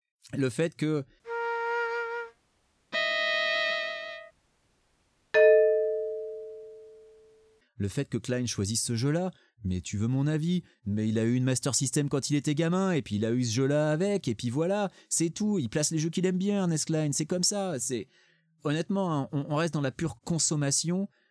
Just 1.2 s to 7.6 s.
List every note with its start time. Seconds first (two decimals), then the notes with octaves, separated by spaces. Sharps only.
1.26 A#4
2.93 D#5 E5
5.34 A4 D#5